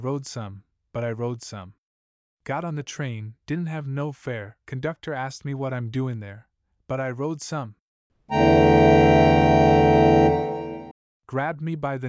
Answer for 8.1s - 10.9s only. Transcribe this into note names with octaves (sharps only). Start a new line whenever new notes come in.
E2 D3 A3 G5 A#5